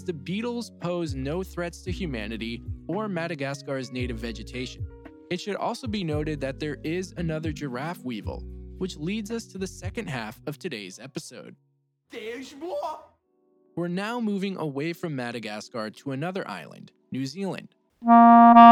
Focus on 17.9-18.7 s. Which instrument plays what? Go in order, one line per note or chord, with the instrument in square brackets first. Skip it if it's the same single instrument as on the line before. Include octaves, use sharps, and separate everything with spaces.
[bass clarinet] A#3
A#3